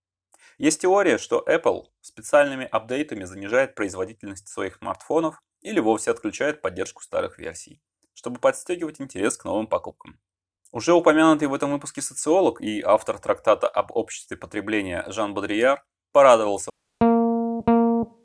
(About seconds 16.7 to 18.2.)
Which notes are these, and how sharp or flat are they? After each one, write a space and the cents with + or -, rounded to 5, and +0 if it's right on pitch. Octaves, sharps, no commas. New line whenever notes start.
A#3 -15
A#3 -10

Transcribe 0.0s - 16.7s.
Есть теория, что Apple специальными апдейтами занижает производительность своих смартфонов или вовсе отключает поддержку старых версий, чтобы подстегивать интерес к новым покупкам. Уже упомянутый в этом выпуске социолог и автор трактата об обществе потребления Жан Бодрияр порадовался